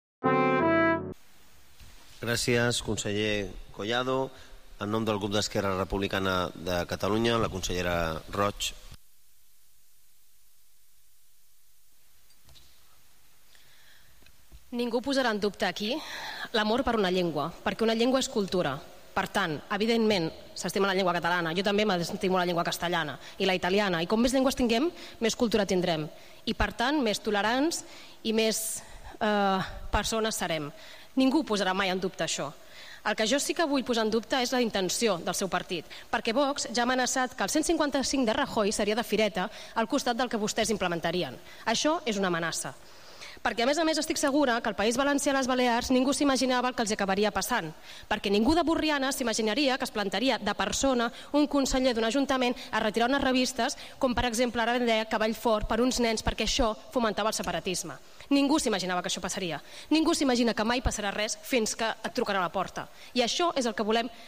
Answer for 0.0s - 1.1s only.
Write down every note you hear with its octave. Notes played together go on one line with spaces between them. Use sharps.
D3 F#3 B3 C4 F#4 A4
F#2 D3 F#3 A3 E4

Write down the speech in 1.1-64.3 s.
Gràcies, conseller Collado. En nom del grup d'Esquerra Republicana de Catalunya, la consellera Roig. Ningú posarà en dubte aquí l'amor per una llengua, perquè una llengua és cultura, per tant, evidentment, s'estima la llengua catalana, jo també m'estimo la llengua castellana i la italiana, i com més llengües tinguem, més cultura tindrem. I per tant, més tolerants i més eh, persones serem. Ningú posarà mai en dubte això. El que jo sí que vull posar en dubte és la intenció del seu partit, perquè Vox ja ha amenaçat que el 155 de Rajoy seria de fireta al costat del que vostès implementarien. Això és una amenaça perquè a més a més estic segura que al País Valencià i les Balears ningú s'imaginava el que els acabaria passant, perquè ningú de Borriana s'imaginaria que es plantaria de persona un conseller d'un ajuntament a retirar unes revistes, com per exemple ara deia Cavall Fort per uns nens perquè això fomentava el separatisme. Ningú s'imaginava que això passaria. Ningú s'imagina que mai passarà res fins que et trucarà a la porta. I això és el que volem